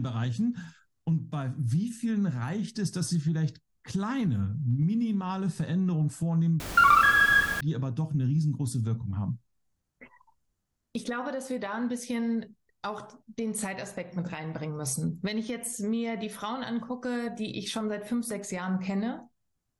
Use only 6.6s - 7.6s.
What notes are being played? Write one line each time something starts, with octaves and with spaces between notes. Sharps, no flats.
F6
C#6
D6
E6
G#6